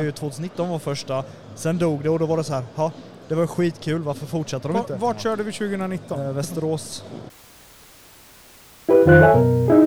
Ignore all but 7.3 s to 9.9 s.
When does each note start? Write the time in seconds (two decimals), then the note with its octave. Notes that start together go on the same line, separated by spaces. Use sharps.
8.89 E4 G4 B4
9.06 F2 D#3 F4 C5 F#6
9.21 A4 C#5 E5 G#5
9.34 F#2 B2 A#4
9.68 D#4 E4 G#4